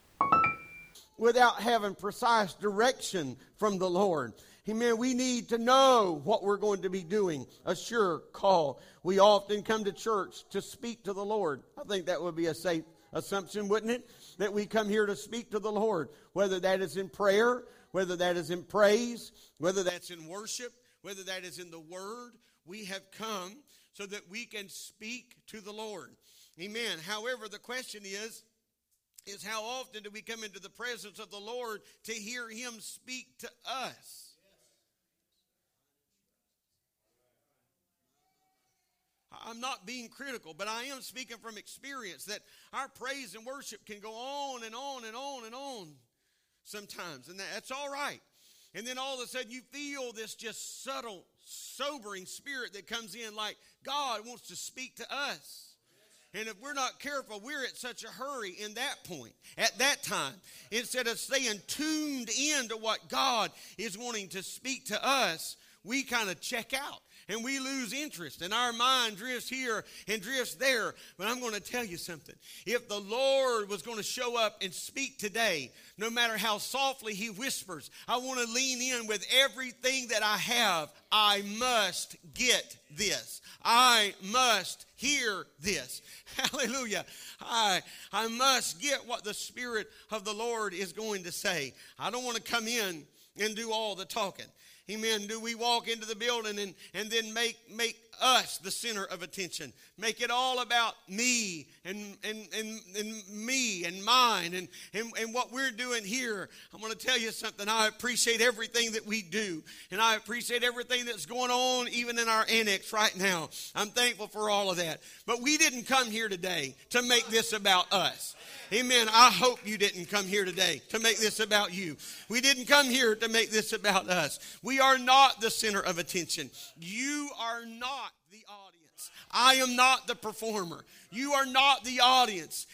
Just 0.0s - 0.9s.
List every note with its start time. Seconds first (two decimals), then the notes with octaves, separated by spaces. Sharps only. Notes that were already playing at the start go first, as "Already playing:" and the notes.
0.21 C#6
0.32 E6
0.44 D7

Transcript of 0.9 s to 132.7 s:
without having precise direction from the Lord. Amen. We need to know what we're going to be doing. A sure call. We often come to church to speak to the Lord. I think that would be a safe assumption, wouldn't it? That we come here to speak to the Lord, whether that is in prayer, whether that is in praise, whether that's in worship, whether that is in the Word. We have come so that we can speak to the Lord. Amen. However, the question is, is how often do we come into the presence of the Lord to hear Him speak to us? I'm not being critical, but I am speaking from experience that our praise and worship can go on and on and on and on sometimes, and that's all right. And then all of a sudden you feel this just subtle sobering spirit that comes in like God wants to speak to us. And if we're not careful, we're at such a hurry in that point, at that time. Instead of staying tuned in to what God is wanting to speak to us, we kind of check out and we lose interest and our mind drifts here and drifts there. But I'm going to tell you something. If the Lord was going to show up and speak today, no matter how softly he whispers, I want to lean in with everything that I have. I must get this. I must hear this. Hallelujah. I, I must get what the Spirit of the Lord is going to say. I don't want to come in and do all the talking. Amen. Do we walk into the building and, and then make, make us the center of attention? Make it all about me and, and, and, and me and mine and, and, and what we're doing here. I'm going to tell you something. I appreciate everything that we do, and I appreciate everything that's going on even in our annex right now. I'm thankful for all of that. But we didn't come here today to make this about us. Amen. I hope you didn't come here today to make this about you. We didn't come here to make this about us. We are not the center of attention. You are not the audience. I am not the performer. You are not the audience.